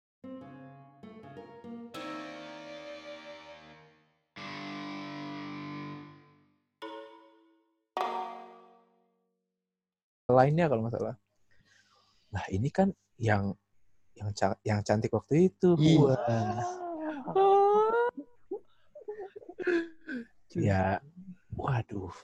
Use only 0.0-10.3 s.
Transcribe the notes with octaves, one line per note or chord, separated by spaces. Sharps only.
C4
C#3
A3
C#3
A#4
A#3
D#3 A#3 C4 D#4 E4 C#5 D5
G2 D3
E4 A4 C#5 A#5 B5
F#3 A#3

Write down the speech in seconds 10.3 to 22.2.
lainnya kalau nggak salah. Nah, ini kan yang yang ca- yang cantik waktu itu. Ih. Wah. Ya, waduh,